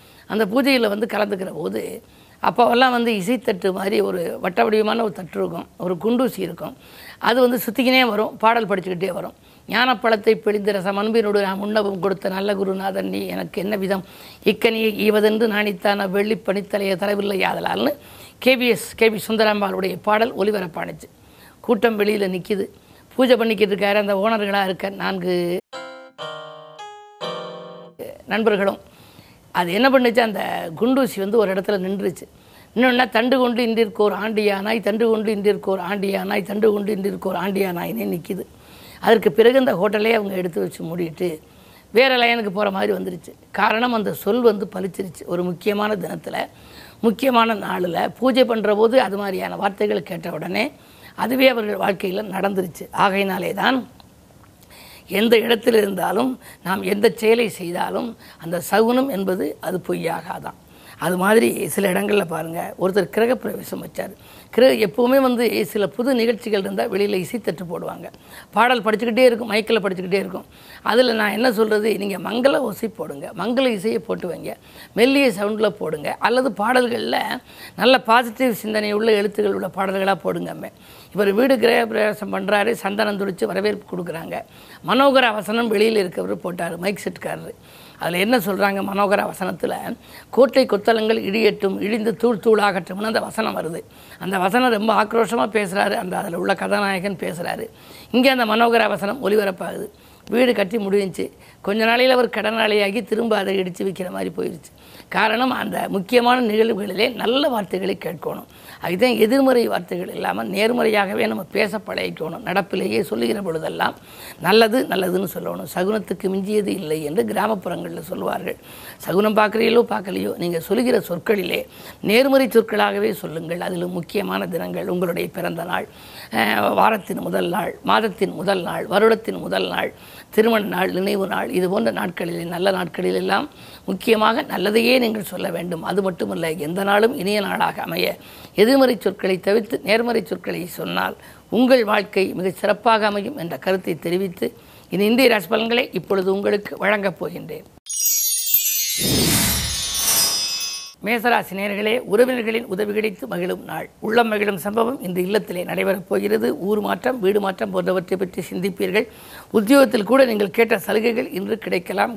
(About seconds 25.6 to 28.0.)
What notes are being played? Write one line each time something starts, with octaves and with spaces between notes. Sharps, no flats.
C4 E4 F5
D3 D#3 A#4
G#4
G2 D#3 F3 A3 A#5 D6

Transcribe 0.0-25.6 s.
அந்த பூஜையில் வந்து கலந்துக்கிற போது அப்போவெல்லாம் வந்து இசைத்தட்டு மாதிரி ஒரு வட்ட வடிவமான ஒரு தட்டு இருக்கும் ஒரு குண்டூசி இருக்கும். அது வந்து சுற்றிக்கினே வரும் பாடல் படிச்சுக்கிட்டே வரும். ஞானப்பழத்தை பிழிந்த ரசம் அன்பினோடு நான் முன்னவும் கொடுத்த நல்ல குருநாதன் நீ எனக்கு என்ன விதம்? இக்கனியை ஈவதென்று நாணித்தான வெள்ளி பனித்தலைய தரவில்லை யாதலால்னு கேபிஎஸ் கேபி சுந்தராம்பாளுடைய பாடல் ஒலிபரப்பானுச்சு கூட்டம் வெளியில் நிற்கிது பூஜை பண்ணிக்கிட்டு இருக்காரு அந்த ஓனர்களாக இருக்க நான்கு